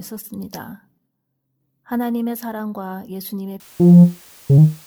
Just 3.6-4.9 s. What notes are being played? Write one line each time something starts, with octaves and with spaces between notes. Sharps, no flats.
F3
C#3
D#3